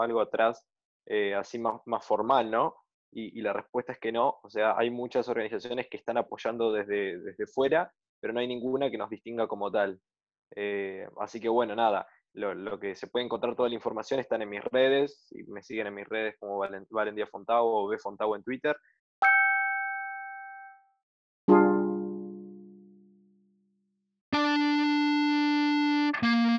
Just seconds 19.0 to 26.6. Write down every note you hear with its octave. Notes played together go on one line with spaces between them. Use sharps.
G5 E6 G6 C#7
G3 D4 F4 G#4
D4 A5
A#3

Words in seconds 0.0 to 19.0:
algo atrás, eh, así más, más, formal, ¿no? Y, la respuesta es que no, o sea, hay muchas organizaciones que están apoyando desde, desde fuera, pero no hay ninguna que nos distinga como tal. así que bueno, nada, lo, que se puede encontrar toda la información están en mis redes, si me siguen en mis redes como Valendía Fontao o B Fontao en Twitter,